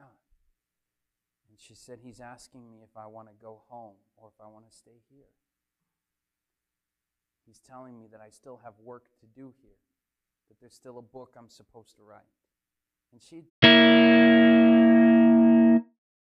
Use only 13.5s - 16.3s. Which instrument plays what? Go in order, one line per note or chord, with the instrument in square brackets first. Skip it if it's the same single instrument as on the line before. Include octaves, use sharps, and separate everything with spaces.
[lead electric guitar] A#3 E4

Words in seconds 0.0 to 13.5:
on? And she said, He's asking me if I want to go home or if I want to stay here. He's telling me that I still have work to do here, that there's still a book I'm supposed to write. And she had